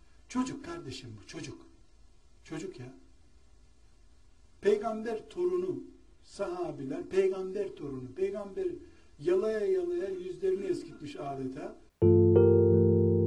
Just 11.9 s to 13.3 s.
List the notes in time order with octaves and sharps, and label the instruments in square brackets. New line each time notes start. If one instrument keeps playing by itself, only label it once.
[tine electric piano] G2 E3 A3 F4 A4
G4 A#4
G2 E3 A3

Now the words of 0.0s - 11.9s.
çocuk kardeşim bu, çocuk. Çocuk ya. Peygamber torunu, sahabiler, peygamber torunu, peygamber yalaya yalaya yüzlerini eskitmiş adeta.